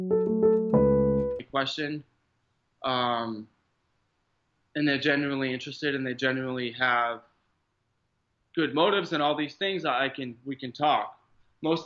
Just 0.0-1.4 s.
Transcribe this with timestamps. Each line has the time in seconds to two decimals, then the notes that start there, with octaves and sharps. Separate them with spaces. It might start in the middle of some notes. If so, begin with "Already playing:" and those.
Already playing: F#3
0.11 A4
0.27 A3
0.43 A4
0.73 C#2 B4